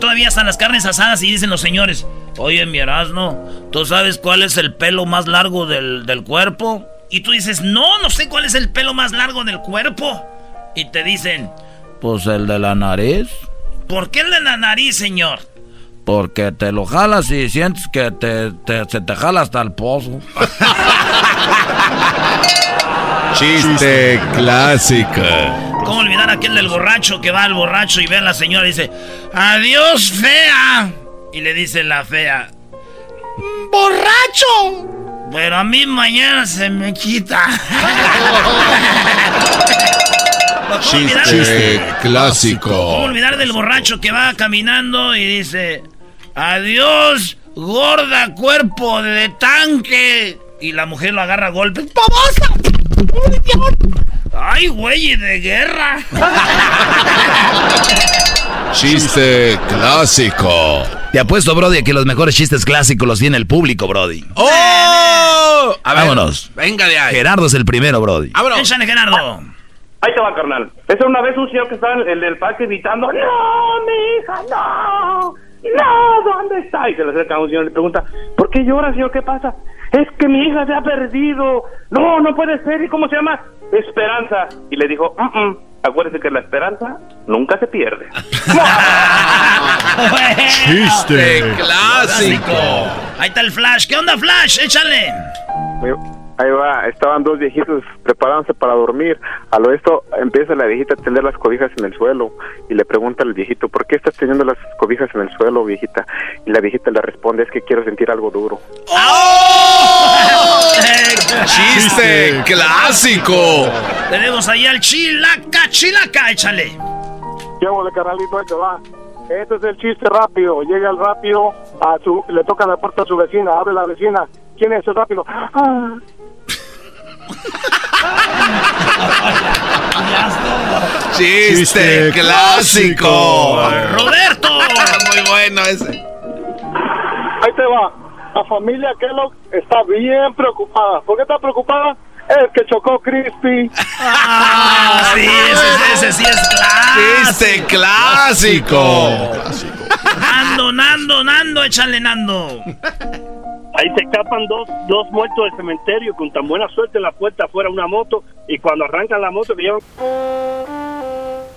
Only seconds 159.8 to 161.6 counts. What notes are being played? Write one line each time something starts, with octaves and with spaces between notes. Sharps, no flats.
C4
D4
C4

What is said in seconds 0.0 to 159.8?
todavía hasta las carnes asadas y dicen los señores, oye, mi Erasmo, ¿tú sabes cuál es el pelo más largo del, del cuerpo? Y tú dices, no, no sé cuál es el pelo más largo del cuerpo. Y te dicen, Pues el de la nariz. ¿por qué el de la nariz, señor? Porque te lo jalas y sientes que te, te- se te jala hasta el pozo. Chiste clásico. ¿Cómo olvidar aquel del borracho que va al borracho y ve a la señora y dice, adiós, fea? Y le dice la fea, borracho. Pero a mí mañana se me quita. ¿Cómo olvidar, Chiste clásico. cómo olvidar del borracho que va caminando y dice, adiós, gorda cuerpo de tanque? Y la mujer lo agarra a golpes. ¡Ay, güey, de guerra! Chiste clásico. Te apuesto, Brody, que los mejores chistes clásicos los tiene el público, Brody. ¡Oh! A ver, Vámonos. Venga de ahí. Gerardo es el primero, Brody. Vámonos. Échale, Gerardo. Ahí te va, carnal. Esa una vez un señor que estaba en el del parque gritando, ¡No, mi hija, no! ¡No! ¿Dónde está? Y se le acerca a un señor y le pregunta, ¿por qué llora, señor? ¿Qué pasa? Es que mi hija se ha perdido. No, no puede ser. ¿Y cómo se llama? Esperanza. Y le dijo, "Mm, mm, acuérdese que la esperanza nunca se pierde. Chiste clásico. Ahí está el Flash. ¿Qué onda, Flash? Échale. Ahí va, estaban dos viejitos preparándose para dormir. A lo esto empieza la viejita a tender las cobijas en el suelo y le pregunta al viejito, ¿por qué estás teniendo las cobijas en el suelo, viejita? Y la viejita le responde, es que quiero sentir algo duro. Chiste clásico. Tenemos ahí al Chilaca, Chilaca. Échale. ¿Qué de carnalito? Ahí te va. Este es el chiste rápido. Llega el rápido, a su, le toca la puerta a su vecina, abre la vecina. ¿Quién es el rápido? Ah, Chiste clásico. Roberto. Muy bueno ese. Ahí te va. La familia Kellogg está bien preocupada. ¿Por qué está preocupada? Es que chocó Crispy. Ah, sí, ese, ese sí es clásico. Chiste clásico. Nando, Nando, Nando. Échale, Nando. Ahí se escapan dos, dos muertos del cementerio con tan buena suerte en la puerta afuera una moto y cuando arrancan la moto que llevan